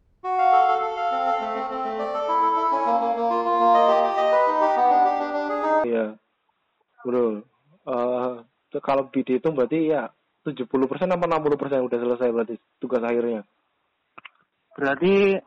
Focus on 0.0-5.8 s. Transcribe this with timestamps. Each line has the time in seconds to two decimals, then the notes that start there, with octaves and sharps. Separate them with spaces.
0.24 F#4
0.38 F5
0.52 A4
0.68 A4
0.82 A4
0.97 F5
1.11 C4
1.26 A4
1.41 A3
1.55 C4
1.70 C4
1.84 A3
1.99 D5
2.14 A4
2.29 E4
2.42 A4
2.57 E4
2.72 C#4
2.86 A#3
3.00 A#3
3.16 A#3
3.30 F4
3.45 F4
3.60 A#3
3.74 D#5
3.88 G4
4.03 G4
4.17 D#5
4.32 B4
4.47 D#4
4.61 G4
4.76 B3
4.90 D4
5.04 G4
5.19 D4
5.34 D4
5.49 G#4
5.63 D#4